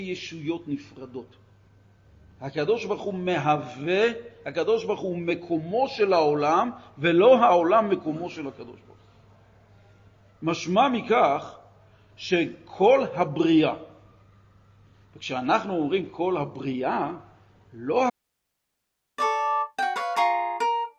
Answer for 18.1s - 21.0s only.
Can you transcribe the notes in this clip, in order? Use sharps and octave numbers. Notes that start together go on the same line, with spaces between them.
A4 C#5 D5
F#4 G5
B4 C#5 F5
F4 G#4 A#5 C#6
A#4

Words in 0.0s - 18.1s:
ישויות נפרדות. הקדוש ברוך הוא מהווה, הקדוש ברוך הוא מקומו של העולם, ולא העולם מקומו של הקדוש ברוך הוא. משמע מכך שכל הבריאה, וכשאנחנו אומרים כל הבריאה, לא